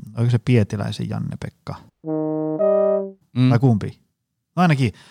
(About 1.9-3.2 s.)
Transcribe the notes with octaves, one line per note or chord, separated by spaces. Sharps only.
D#3
G3 D#5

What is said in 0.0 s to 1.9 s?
oliko se Pietiläisen Janne-Pekka,